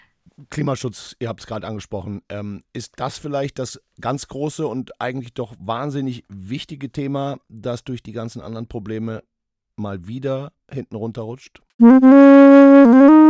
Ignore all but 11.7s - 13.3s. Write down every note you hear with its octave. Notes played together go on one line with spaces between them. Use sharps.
A#3
C4
C4
C#4
A#3
C4
C#4
D#4